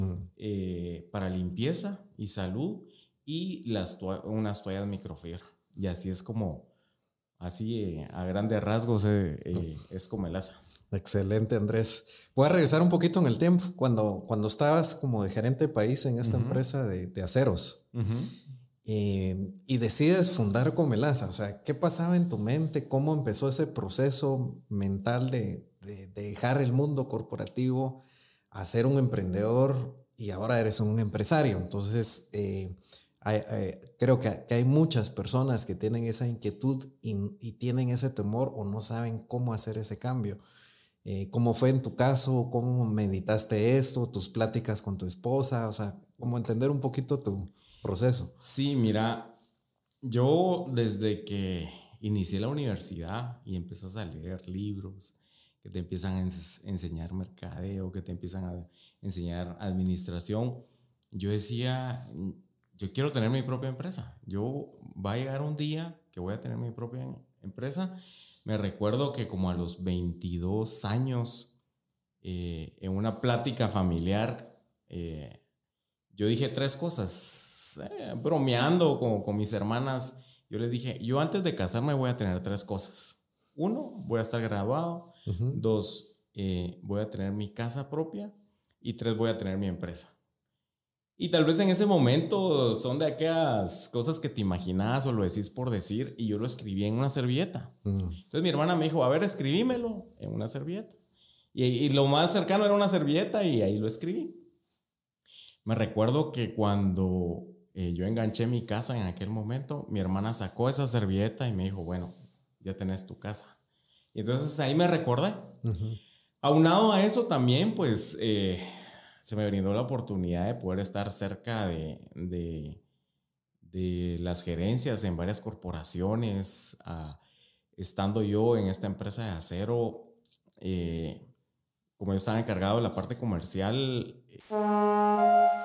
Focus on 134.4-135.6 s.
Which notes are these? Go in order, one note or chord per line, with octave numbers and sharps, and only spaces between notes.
G#3
F5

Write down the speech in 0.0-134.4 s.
eh, para limpieza y salud y las unas toallas microfibra. Y así es como, así eh, a grandes rasgos eh, eh, es como el asa. Excelente, Andrés. Voy a regresar un poquito en el tiempo, cuando, cuando estabas como de gerente de país en esta empresa de, de aceros y decides fundar Comelaza. O sea, ¿qué pasaba en tu mente? ¿Cómo empezó ese proceso mental de, de, de dejar el mundo corporativo a ser un emprendedor y ahora eres un empresario? Entonces, creo que, hay muchas personas que tienen esa inquietud y, tienen ese temor o no saben cómo hacer ese cambio. Eh, ¿Cómo fue en tu caso? ¿Cómo meditaste esto? ¿Tus pláticas con tu esposa? O sea, ¿cómo entender un poquito tu proceso? Sí, mira, yo desde que inicié la universidad y empezas a leer libros que te empiezan a enseñar mercadeo, que te empiezan a enseñar administración, yo decía, yo quiero tener mi propia empresa. Yo va a llegar un día que voy a tener mi propia empresa. Me recuerdo que como a los 22 años, eh, en una plática familiar, eh, yo dije tres cosas, eh, bromeando con, con, mis hermanas. yo le dije, yo antes de casarme voy a tener tres cosas. Uno, voy a estar graduado. Dos, eh, voy a tener mi casa propia. Y tres, voy a tener mi empresa. Y tal vez en ese momento son de aquellas cosas que te imaginas o lo decís por decir. Y yo lo escribí en una servilleta. Mm. Entonces mi hermana me dijo, a ver, escribímelo en una servilleta. Y, y lo más cercano era una servilleta y ahí lo escribí. Me recuerdo que cuando eh, yo enganché mi casa en aquel momento, mi hermana sacó esa servilleta y me dijo, bueno, ya tenés tu casa. Y entonces ahí me recordé. Aunado a eso también, pues eh, se me brindó la oportunidad de poder estar cerca de, de, las gerencias en varias corporaciones, estando yo en esta empresa de acero. Eh, como yo estaba encargado de la parte comercial,